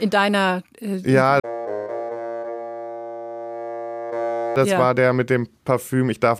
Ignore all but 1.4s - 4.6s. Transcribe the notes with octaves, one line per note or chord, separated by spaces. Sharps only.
A#2
G#2
A#2
A#2
A#2
A#2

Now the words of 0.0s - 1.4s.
in deiner. Äh, ja,